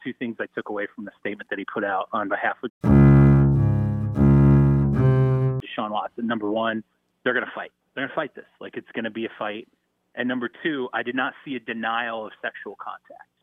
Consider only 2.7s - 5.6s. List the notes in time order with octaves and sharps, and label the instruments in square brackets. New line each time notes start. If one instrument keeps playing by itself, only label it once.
[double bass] C#2
G#2
C#2
C3